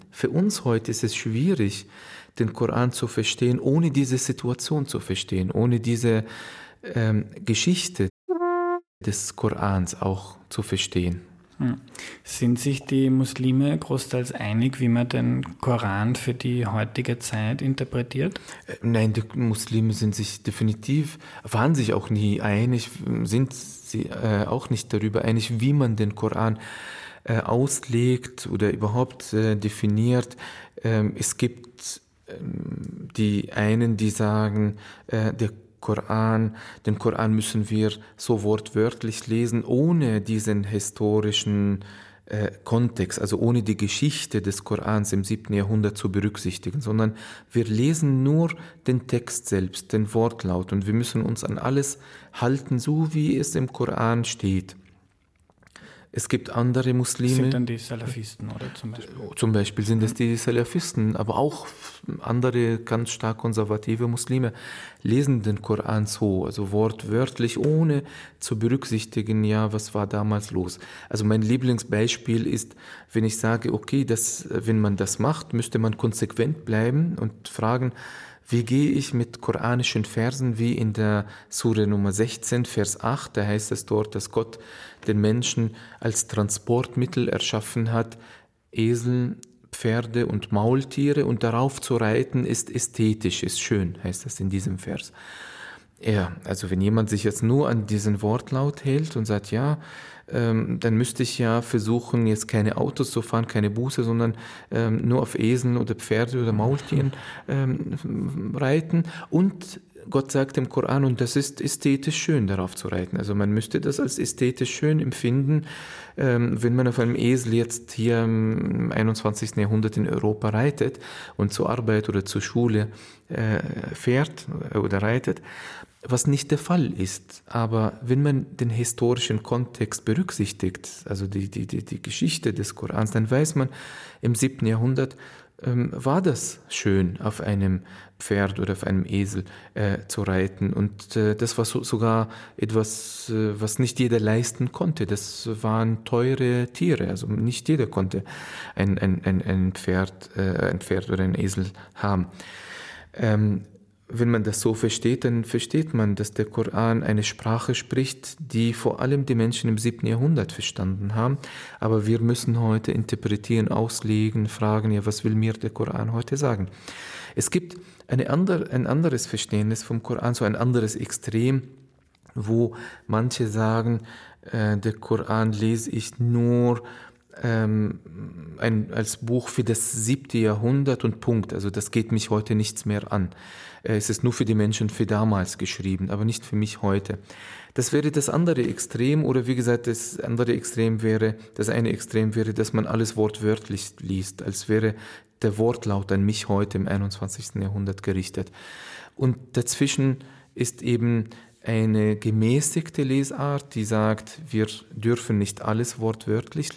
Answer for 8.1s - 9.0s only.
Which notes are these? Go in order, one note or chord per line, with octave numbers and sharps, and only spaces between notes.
F#4
E4
F4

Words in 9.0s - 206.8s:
des Korans auch zu verstehen. Hm. Sind sich die Muslime großteils einig, wie man den Koran für die heutige Zeit interpretiert? Äh, nein, die Muslime sind sich definitiv, waren sich auch nie einig, sind sie äh, auch nicht darüber einig, wie man den Koran äh, auslegt oder überhaupt definiert. Ähm, es gibt ähm, die einen, die sagen, der Koran, den Koran müssen wir so wortwörtlich lesen, ohne diesen historischen äh, Kontext, also ohne die Geschichte des Korans im siebten Jahrhundert zu berücksichtigen, sondern wir lesen nur den Text selbst, den Wortlaut und wir müssen uns an alles halten, so wie es im Koran steht. Es gibt andere Muslime. Sind dann die Salafisten, oder zum Beispiel? Zum Beispiel sind es die Salafisten, aber auch andere ganz stark konservative Muslime lesen den Koran so, also wortwörtlich, ohne zu berücksichtigen, ja, was war damals los. Also mein Lieblingsbeispiel ist, wenn ich sage, okay, das, wenn man das macht, müsste man konsequent bleiben und fragen, wie gehe ich mit koranischen Versen wie in der Sure Nummer 16, Vers 8, da heißt es dort, dass Gott den Menschen als Transportmittel erschaffen hat, Esel, Pferde und Maultiere und darauf zu reiten ist ästhetisch, ist schön, heißt das in diesem Vers. Ja, also wenn jemand sich jetzt nur an diesen Wortlaut hält und sagt, ja, ähm, dann müsste ich ja versuchen, jetzt keine Autos zu fahren, keine Buße, sondern ähm, nur auf Eseln oder Pferde oder Maultieren ähm, reiten. Und Gott sagt im Koran, und das ist ästhetisch schön, darauf zu reiten. Also man müsste das als ästhetisch schön empfinden, ähm, wenn man auf einem Esel jetzt hier im 21. Jahrhundert in Europa reitet und zur Arbeit oder zur Schule äh, fährt oder reitet, was nicht der Fall ist. Aber wenn man den historischen Kontext berücksichtigt, also die, die, die, die Geschichte des Korans, dann weiß man, im siebten Jahrhundert ähm, war das schön, auf einem Pferd oder auf einem Esel äh, zu reiten. Und äh, das war so, sogar etwas, äh, was nicht jeder leisten konnte. Das waren teure Tiere. Also nicht jeder konnte ein, ein, ein, ein, Pferd, äh, ein Pferd oder ein Esel haben. Ähm, wenn man das so versteht, dann versteht man, dass der Koran eine Sprache spricht, die vor allem die Menschen im siebten Jahrhundert verstanden haben. Aber wir müssen heute interpretieren, auslegen, fragen, ja, was will mir der Koran heute sagen? Es gibt eine andere, ein anderes Verständnis vom Koran, so ein anderes Extrem, wo manche sagen, äh, der Koran lese ich nur ähm, ein, als Buch für das siebte Jahrhundert und Punkt. Also das geht mich heute nichts mehr an. Äh, es ist nur für die Menschen für damals geschrieben, aber nicht für mich heute. Das wäre das andere Extrem oder wie gesagt, das andere Extrem wäre, das eine Extrem wäre, dass man alles wortwörtlich liest, als wäre der Wortlaut an mich heute im 21. Jahrhundert gerichtet. Und dazwischen ist eben eine gemäßigte Lesart, die sagt, wir dürfen nicht alles wortwörtlich